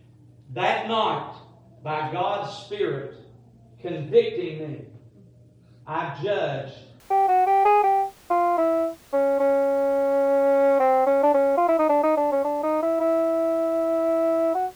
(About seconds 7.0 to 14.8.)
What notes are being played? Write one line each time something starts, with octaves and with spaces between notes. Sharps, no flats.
G4
F#4
G4
G#4
G4
F4
E4
C#4
C#4
C4
C#4
D4
C#4
F4
E4
D#4
D4
D#4
D4
C#4
D4
D#4
E4
E4
F#4